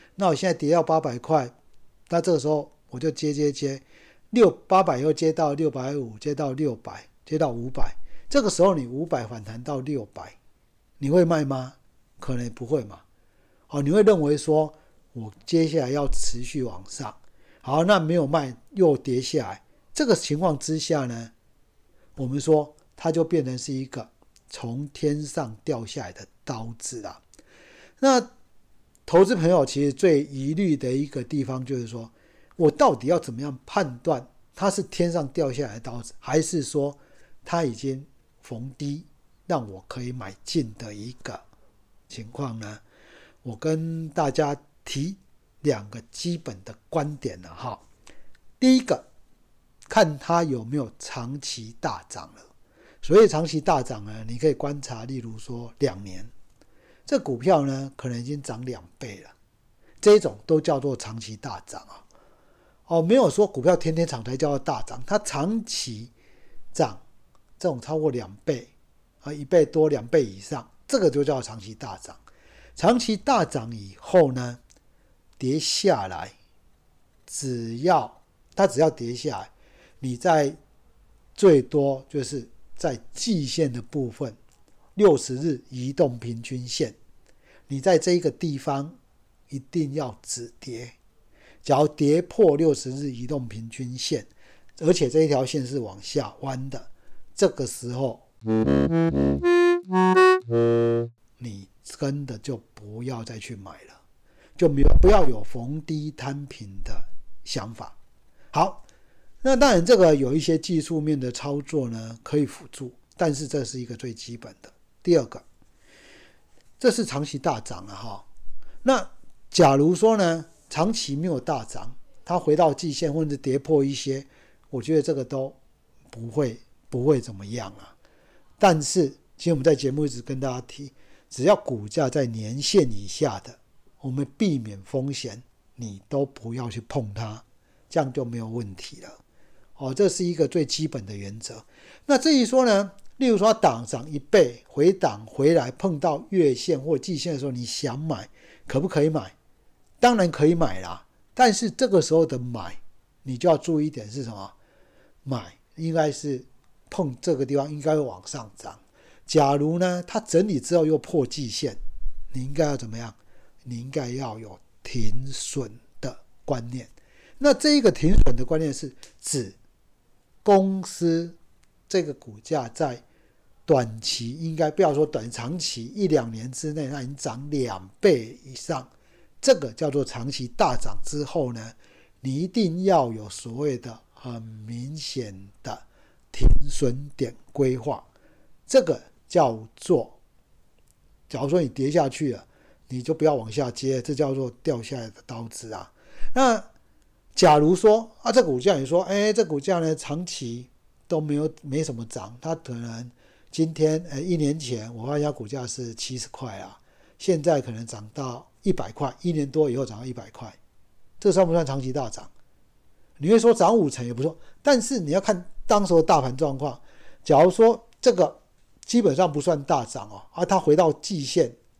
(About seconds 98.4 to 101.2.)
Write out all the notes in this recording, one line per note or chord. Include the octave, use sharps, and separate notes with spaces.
A2
C#2
E3
C#2
F4
F#3
F#4
A#2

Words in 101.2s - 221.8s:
你真的就不要再去买了，就没有不要有逢低摊平的想法。好。那当然，这个有一些技术面的操作呢，可以辅助，但是这是一个最基本的。第二个，这是长期大涨了哈。那假如说呢，长期没有大涨，它回到季线或者跌破一些，我觉得这个都不会不会怎么样啊。但是，其实我们在节目一直跟大家提，只要股价在年线以下的，我们避免风险，你都不要去碰它，这样就没有问题了。哦，这是一个最基本的原则。那至于说呢，例如说档涨一倍，回档回来碰到月线或季线的时候，你想买，可不可以买？当然可以买啦。但是这个时候的买，你就要注意一点是什么？买应该是碰这个地方应该会往上涨。假如呢，它整理之后又破季线，你应该要怎么样？你应该要有停损的观念。那这一个停损的观念是指。公司这个股价在短期应该不要说短长期一两年之内，那已经涨两倍以上，这个叫做长期大涨之后呢，你一定要有所谓的很明显的停损点规划，这个叫做，假如说你跌下去了，你就不要往下接，这叫做掉下来的刀子啊，那。假如说啊，这股价你说，哎，这股价呢长期都没有没什么涨，它可能今天，呃，一年前我发现股价是七十块啊，现在可能涨到一百块，一年多以后涨到一百块，这算不算长期大涨？你会说涨五成也不错，但是你要看当时的大盘状况。假如说这个基本上不算大涨哦，而它回到季线，